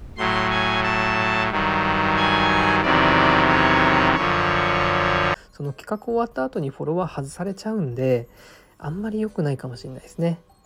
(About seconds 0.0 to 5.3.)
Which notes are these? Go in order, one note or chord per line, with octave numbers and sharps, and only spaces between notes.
A2 F#3 C6
G#5
A5
G2 D#3 F#3
G#5
E2 C3 D#3 F#3 D5
C#5
F#2 D3 F3 C#5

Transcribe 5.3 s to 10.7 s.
その企画終わった後にフォロワー外されちゃうんであんまり良くないかもしれないですね。